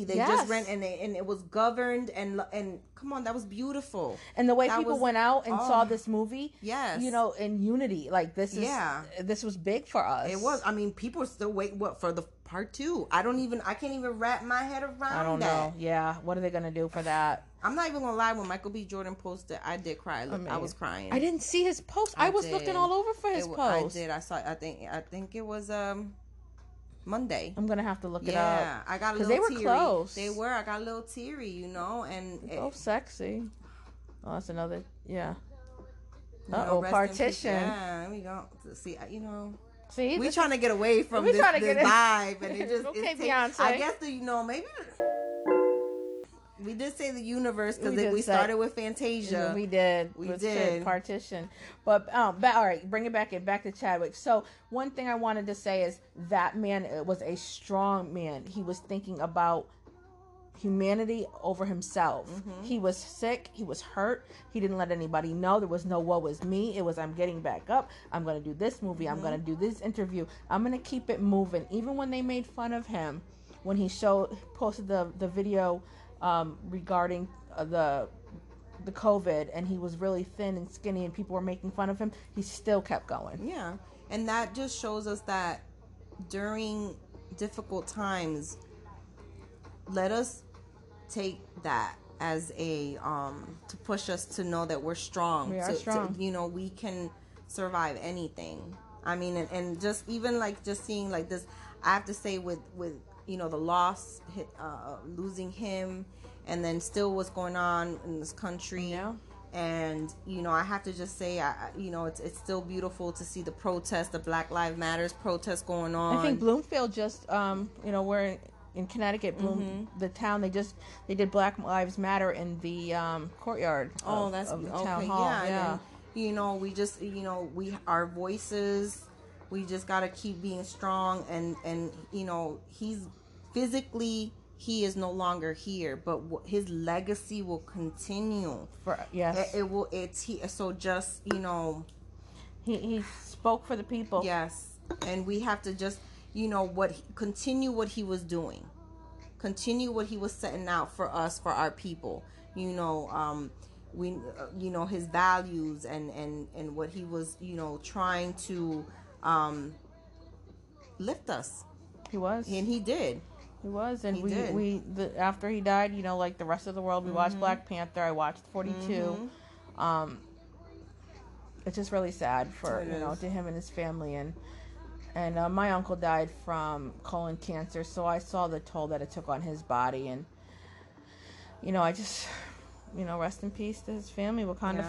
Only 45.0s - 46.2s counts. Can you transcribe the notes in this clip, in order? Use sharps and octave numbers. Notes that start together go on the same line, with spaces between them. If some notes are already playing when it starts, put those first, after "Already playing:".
Already playing: D4 F4 A#4 D5 F5
D#4 F#4 B4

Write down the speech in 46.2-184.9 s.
we did say the universe because We we say- started with Fantasia. We did. We did. Partition. But um, ba- all right, bring it back in back to Chadwick. So one thing I wanted to say is that man uh, was a strong man. He was thinking about humanity over himself. Mm-hmm. He was sick. He was hurt. He didn't let anybody know. There was no woe was me. It was I'm getting back up. I'm going to do this movie. I'm going to Mm-hmm. do this interview. I'm going to keep it moving. Even when they made fun of him, when he showed posted the the video um, regarding uh, the the COVID and he was really thin and skinny and people were making fun of him, he still kept going. Yeah. And that just shows us that during difficult times, let us take that as a um to push us to know that we're strong. We are to, to- strong. you know, we can survive anything. I mean, and, and just even like just seeing like this, I have to say with with you know the loss, uh, losing him, and then still what's going on in this country Yeah. and you know i have to just say I, you know it's it's still beautiful to see the protest the black lives matters protest going on I think Bloomfield just um you know we're in, in Connecticut, Bloom Mm-hmm. the town they just they did Black Lives Matter in the um courtyard. oh of- that's of the okay town hall. yeah, Yeah. and then, you know we just you know we our voices we just got to keep being strong and and you know he's physically he is no longer here but his legacy will continue For, yes. it, it will it's he so just you know he he spoke for the people. Yes, and we have to just, you know, what continue what he was doing, continue what he was setting out for us, for our people. You know, um, we, uh, you know, his values and and and what he was, you know, trying to um, lift us, He was. and he did. He was, and He we did. we the, after he died, you know, like the rest of the world, we Mm-hmm. watched Black Panther. I watched 42. Um, it's just really sad for It you know is. to him and his family and and uh, my uncle died from colon cancer so i saw the toll that it took on his body and you know i just you know rest in peace to his family wakanda Yeah.